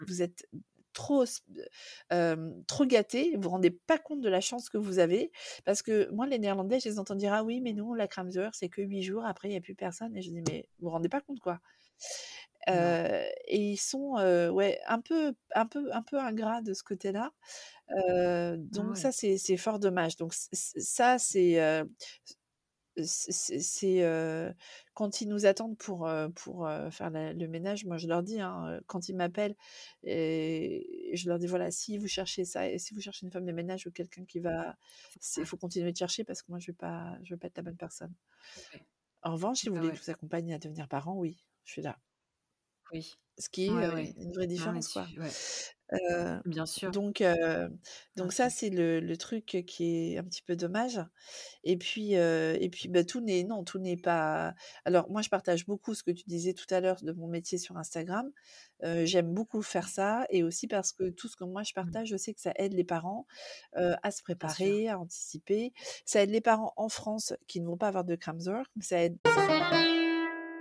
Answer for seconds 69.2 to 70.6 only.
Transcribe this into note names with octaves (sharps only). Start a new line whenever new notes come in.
A#4
G4
D#4
F4
E4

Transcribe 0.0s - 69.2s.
vous êtes trop euh, trop gâtés, vous vous rendez pas compte de la chance que vous avez parce que moi les néerlandais je les entends dire ah oui mais nous la Kramzer c'est que huit jours après il y a plus personne et je dis mais vous vous rendez pas compte quoi euh, et ils sont euh, ouais un peu un peu un peu ingrats de ce côté-là. Euh, donc ça c'est c'est fort dommage. Donc ça c'est c'est quand ils nous attendent pour pour faire le ménage, moi je leur dis hein, quand ils m'appellent et je leur dis voilà si vous cherchez ça et si vous cherchez une femme de ménage ou quelqu'un qui va, il faut continuer de chercher parce que moi je vais pas je vais pas être la bonne personne. En revanche, si vous voulez que je vous accompagne à devenir parent, oui, je suis là. Oui. Ce qui est une vraie différence, quoi. Bien sûr. donc donc ça, c'est le le truc qui est un petit peu dommage et puis, et puis, bah, tout n'est non, tout n'est pas alors moi, je partage beaucoup ce que tu disais tout à l'heure de mon métier sur Instagram. j'aime beaucoup faire ça et aussi parce que tout ce que moi je mmh. partage, je sais que ça aide les parents, à se préparer, à anticiper. Ça aide les parents en France qui ne vont pas avoir de Kramzor, ça aide